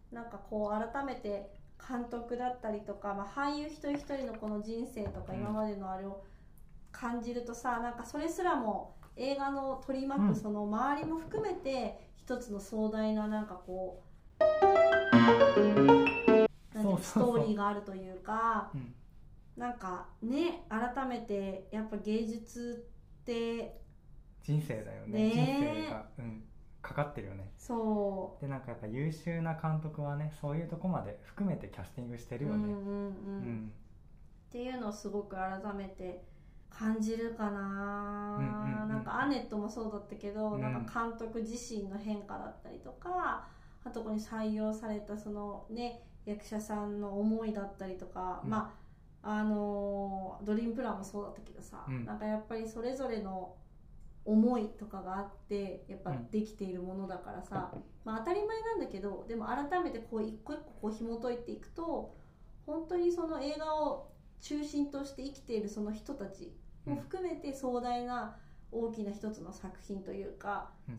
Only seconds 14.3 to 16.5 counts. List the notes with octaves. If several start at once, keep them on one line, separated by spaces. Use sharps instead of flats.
D#5
G4
E5
G6
A#2
A#4
C#5
G#3
C#3
A#4
E7
A3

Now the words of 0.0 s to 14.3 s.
なんかこう改めて監督だったりとか、まあ、俳優一人一人のこの人生とかうん。今までのあれを感じるとさ、なんかそれすらも映画の取り巻うん。くその周りも含めて一つの壮大ななんかこ